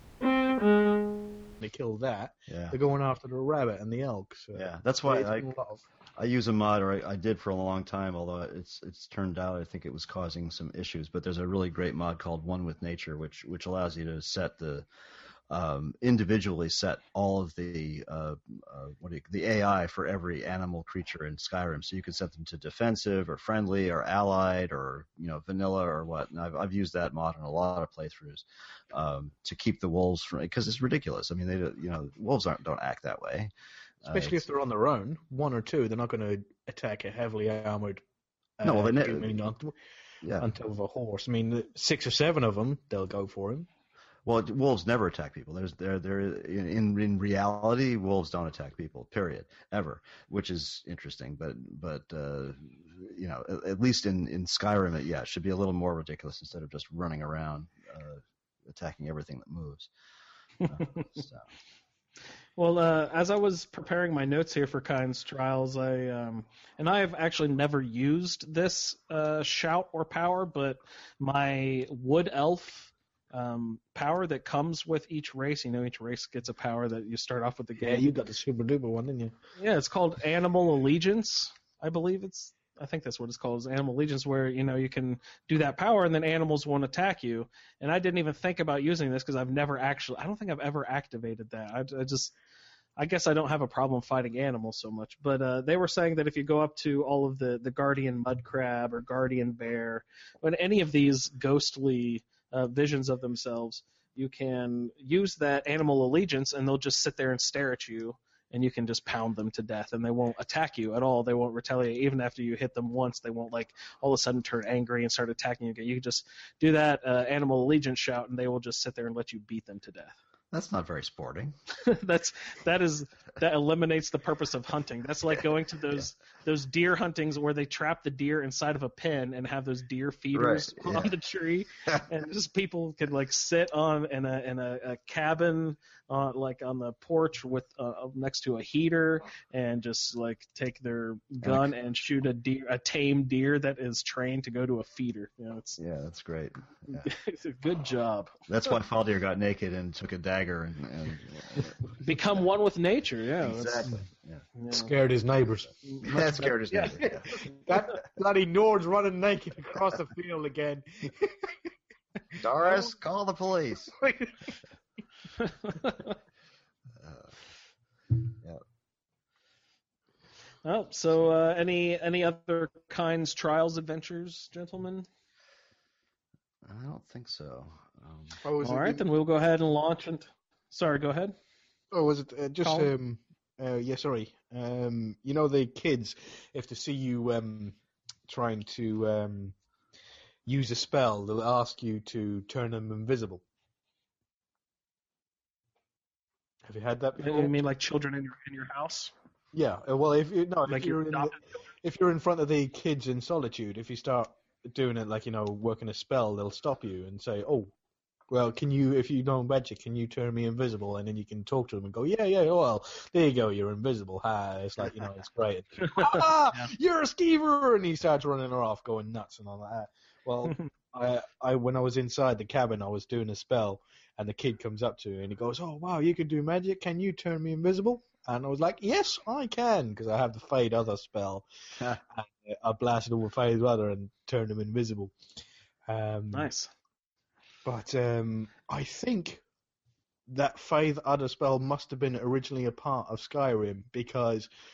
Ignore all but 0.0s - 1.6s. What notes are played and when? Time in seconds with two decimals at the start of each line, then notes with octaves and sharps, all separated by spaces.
0.22 C4
0.61 G#3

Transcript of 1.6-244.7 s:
to kill that. yeah, They're going after the rabbit and the elk. So yeah. That's why I a lot of- I use a mod, or I, I did for a long time. Although it's it's turned out I think it was causing some issues. But there's a really great mod called One with Nature, which which allows you to set the um, individually set all of the uh, uh, what do you, the AI for every animal creature in Skyrim. So you can set them to defensive or friendly or allied or you know vanilla or what. And I've I've used that mod in a lot of playthroughs um, to keep the wolves from because it's ridiculous. I mean they you know wolves aren't don't act that way. Uh, especially it's- if they're on their own, one or two, they're not going to attack a heavily armored. Uh, No, well, they ne- human yeah. top of a horse. I mean, six or seven of them, they'll go for him. Well, wolves never attack people. There's there there in in reality, wolves don't attack people. Period. Ever, which is interesting. But but uh, you know, at, at least in in Skyrim, it, yeah, it should be a little more ridiculous instead of just running around uh, attacking everything that moves. Uh, so. Well, uh, as I was preparing my notes here for Kyne's trials, I um, and I have actually never used this uh, shout or power, but my wood elf um, power that comes with each race. You know, each race gets a power that you start off with the game. Yeah, you got the super duper one, didn't you? Yeah, it's called Animal Allegiance. I believe it's. I think that's what it's called. Is Animal Allegiance, where you know you can do that power, and then animals won't attack you. And I didn't even think about using this because I've never actually. I don't think I've ever activated that. I, I just. I guess I don't have a problem fighting animals so much, but uh, they were saying that if you go up to all of the the guardian mud crab or guardian bear, when any of these ghostly uh, visions of themselves, you can use that animal allegiance, and they'll just sit there and stare at you, and you can just pound them to death, and they won't attack you at all. They won't retaliate even after you hit them once. They won't like all of a sudden turn angry and start attacking you again. You can just do that uh, animal allegiance shout, and they will just sit there and let you beat them to death. That's not very sporting. That's that is that eliminates the purpose of hunting. That's like going to those those deer huntings where they trap the deer inside of a pen and have those deer feeders Right, yeah. on the tree, and just people can like sit on in a in a, a cabin uh, like on the porch with uh, next to a heater and just like take their gun and shoot a deer a tame deer that is trained to go to a feeder. You know, it's, Yeah, that's great. Yeah. it's a good job. That's why Faldir got naked and took a dagger and, and Become one with nature. Yeah, that's- exactly. Yeah. yeah. Scared his neighbors. That scared his neighbors. Yeah. that bloody Nord's running naked across the field again. Doris, call the police. Yeah. Oh, so uh, any any other Kyne's, trials, adventures, gentlemen? I don't think so. Um, Oh, was All then we'll go ahead and launch. And sorry, go ahead. Oh, was it uh, just Colin? um? Uh, yeah, sorry. Um, you know the kids, if they see you um trying to um use a spell, they'll ask you to turn them invisible. Have you had that before? You mean like children in your in your house? Yeah. uh, Well, if you no, Like if you're your in the, if you're in front of the kids in solitude, if you start doing it like you know working a spell, they'll stop you and say, "Oh, well, can you if you know magic, can you turn me invisible?" And then you can talk to them and go, "Yeah, yeah, well, there you go, you're invisible." Ha! It's like you know, it's great. ah, you're a skeever, and he starts running her off, going nuts and all that. Well, I, I when I was inside the cabin, I was doing a spell, and the kid comes up to me and he goes, "Oh wow, you can do magic. Can you turn me invisible?" And I was like, "Yes, I can," because I have the Fade Other spell. and uh, I blasted all the Fade Other and turned him invisible. Um, Nice. But um, I think that Fade Other spell must have been originally a part of Skyrim because